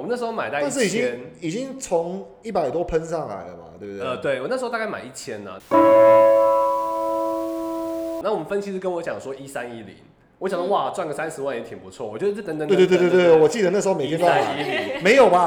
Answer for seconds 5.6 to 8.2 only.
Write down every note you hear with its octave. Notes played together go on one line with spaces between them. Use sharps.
E4 C#5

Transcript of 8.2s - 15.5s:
那我们分析师跟我讲说一三一零，我想说哇赚个三十万也挺不错。我觉得这等等对对对对对，我记得那时候每一天都在没有吧？